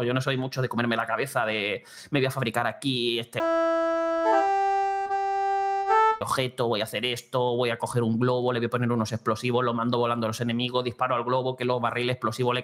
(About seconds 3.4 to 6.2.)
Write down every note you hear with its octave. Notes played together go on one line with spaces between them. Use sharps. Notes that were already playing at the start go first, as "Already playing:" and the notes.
Already playing: E4
A4
G4
G4
A4